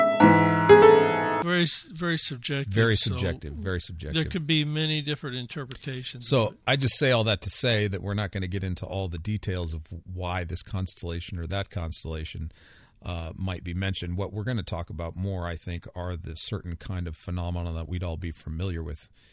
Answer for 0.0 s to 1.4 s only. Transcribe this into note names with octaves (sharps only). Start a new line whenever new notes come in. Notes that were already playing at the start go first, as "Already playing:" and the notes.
Already playing: E5
G#2 E3
G#4
A4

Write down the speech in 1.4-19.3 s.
very very subjective. very so subjective, very subjective. There could be many different interpretations. So. I just say all that to say that we're not going to get into all the details of why this constellation or that constellation uh, might be mentioned. What we're going to talk about more, I think, are the certain kind of phenomena that we'd all be familiar with